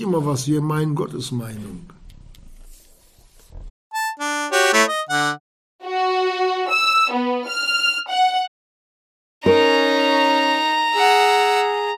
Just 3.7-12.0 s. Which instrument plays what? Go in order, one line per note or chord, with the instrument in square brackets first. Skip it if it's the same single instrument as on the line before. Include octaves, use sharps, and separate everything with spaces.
[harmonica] A5
D4
F#4 G4 C#5
A3 E4 C#5
D#5
D3 F#5
[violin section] F#4
E6
B3
F6
F#5
[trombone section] C#4 [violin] D#4 [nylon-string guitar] A#4 [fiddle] A#5
[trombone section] G#4 [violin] F#5 E6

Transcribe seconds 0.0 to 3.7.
immer, was wir meinen, Gottes Meinung.